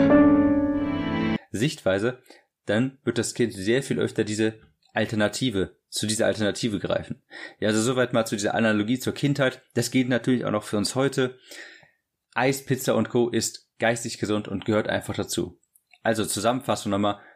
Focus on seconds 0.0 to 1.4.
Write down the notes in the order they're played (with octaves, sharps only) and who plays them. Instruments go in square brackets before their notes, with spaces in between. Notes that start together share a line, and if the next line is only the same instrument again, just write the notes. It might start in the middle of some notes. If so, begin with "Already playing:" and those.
Already playing: [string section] G#2 E3 A3 [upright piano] C#4 C#5
[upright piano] D4 D5
[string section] G2 E3 A3 C4 E4